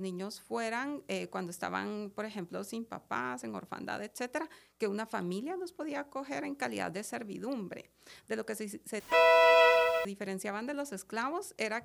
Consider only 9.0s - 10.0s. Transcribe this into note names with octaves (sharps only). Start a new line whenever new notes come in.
B4 E5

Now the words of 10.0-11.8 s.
diferenciaban de los esclavos era